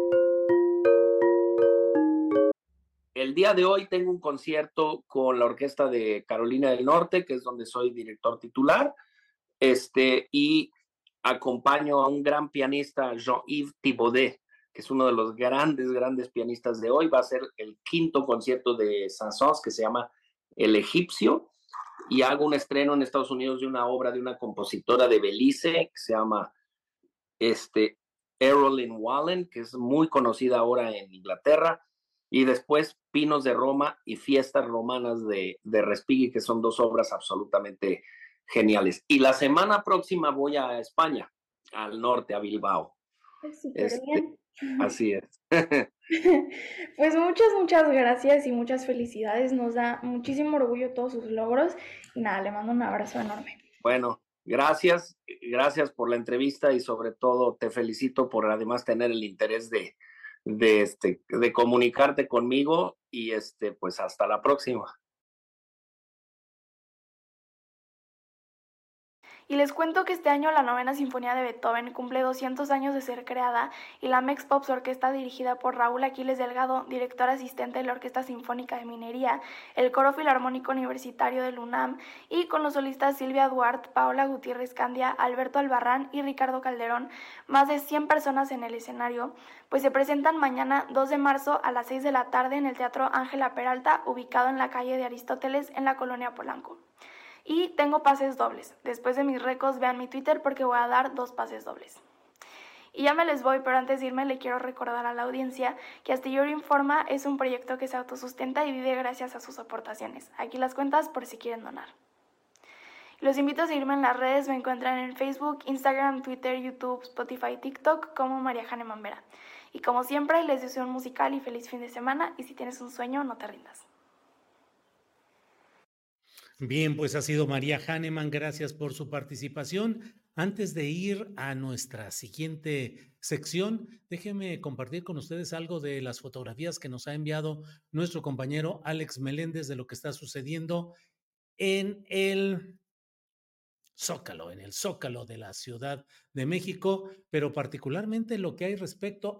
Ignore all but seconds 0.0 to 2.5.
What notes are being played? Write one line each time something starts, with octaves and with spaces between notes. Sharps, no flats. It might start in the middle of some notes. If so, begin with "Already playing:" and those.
Already playing: F4 C5
C5
F4
A#4 C#5
F4
A#4 C#5
D#4
G#4 C#5